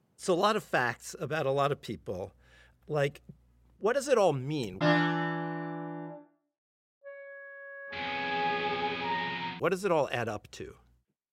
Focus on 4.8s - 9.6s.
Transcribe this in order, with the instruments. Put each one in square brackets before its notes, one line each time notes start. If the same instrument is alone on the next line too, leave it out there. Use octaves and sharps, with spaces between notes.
[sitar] E3 D4 F4
[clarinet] C#5
[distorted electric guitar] F2 B3 [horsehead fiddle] G#4 G#5
[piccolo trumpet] A#5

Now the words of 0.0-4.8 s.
So a lot of facts about a lot of people. Like, what does it all mean?